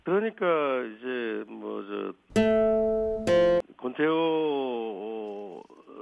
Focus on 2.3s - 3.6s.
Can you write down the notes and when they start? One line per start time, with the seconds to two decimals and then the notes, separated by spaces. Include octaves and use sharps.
2.36 A3
3.27 F3